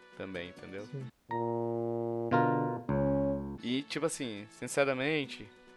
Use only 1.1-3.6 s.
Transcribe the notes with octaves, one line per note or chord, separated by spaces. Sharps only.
A#2 A#5
B2 D3 F4 A#4
C#2 C#4